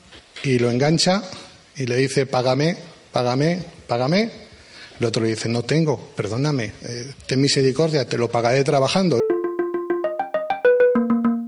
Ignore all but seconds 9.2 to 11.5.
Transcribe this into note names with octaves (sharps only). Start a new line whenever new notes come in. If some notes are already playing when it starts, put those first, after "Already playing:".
Already playing: A4
F4
F4
F4
F4
F4
D#5
G5
D#5
G5
B4
B4
A#3
A#3
A#3